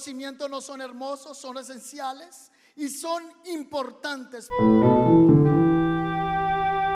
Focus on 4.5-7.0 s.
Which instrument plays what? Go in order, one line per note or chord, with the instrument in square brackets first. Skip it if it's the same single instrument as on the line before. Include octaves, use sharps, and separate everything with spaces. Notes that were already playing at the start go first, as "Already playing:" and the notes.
Already playing: [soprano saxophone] B4
[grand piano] A2
[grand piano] B2 [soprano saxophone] A4
[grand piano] E3
D3
[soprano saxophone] G4
[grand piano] E3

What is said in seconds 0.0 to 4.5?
cimientos no son hermosos, son esenciales y son importantes